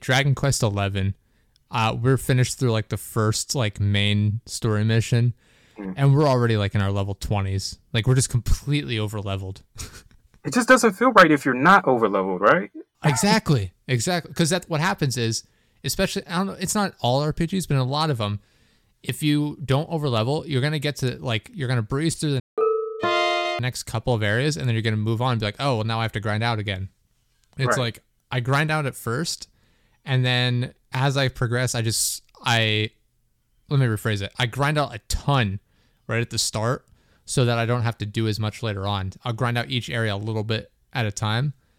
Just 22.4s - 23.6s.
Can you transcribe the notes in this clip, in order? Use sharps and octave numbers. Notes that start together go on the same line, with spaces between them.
A4 A#4
F4 D#5 F5